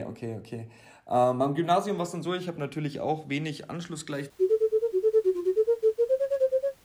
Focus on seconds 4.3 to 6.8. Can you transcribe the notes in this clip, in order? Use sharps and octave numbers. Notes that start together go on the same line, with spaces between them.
F#4
A4
A4
A4
A#4
F#4
A4
A4
F#4
F4
F#4
A4
A#4
A4
A#4
C5
C#5
C#5
C5
C5
C#5